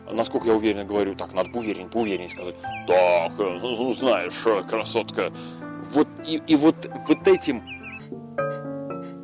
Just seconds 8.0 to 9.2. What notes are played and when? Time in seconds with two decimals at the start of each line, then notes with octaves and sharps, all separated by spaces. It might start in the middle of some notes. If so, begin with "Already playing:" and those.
Already playing: D3 A3
8.12 A#3
8.38 D3 A4 C#5
8.64 C#4
8.90 F3 A#4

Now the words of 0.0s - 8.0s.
Насколько я уверенно говорю, так, надо поувереннее, поувереннее сказать. Так, э, ну, знаешь, э, красотка. Вот, и, и вот, вот этим